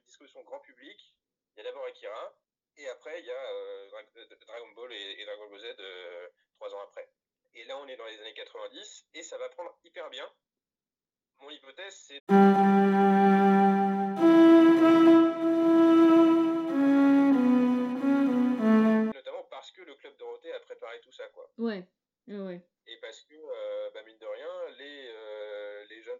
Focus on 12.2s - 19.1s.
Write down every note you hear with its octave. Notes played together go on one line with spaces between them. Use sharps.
G3
G3
E4
E4
E4
C#4
B3
C#4
B3
A3